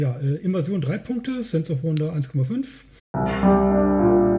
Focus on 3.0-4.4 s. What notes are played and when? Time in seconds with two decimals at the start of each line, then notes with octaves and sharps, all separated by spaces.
3.14 C2
3.43 G3
3.71 D4
3.99 A#2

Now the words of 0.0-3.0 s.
Ja, äh, Invasion 3 Punkte, Sense of Wonder 1,5.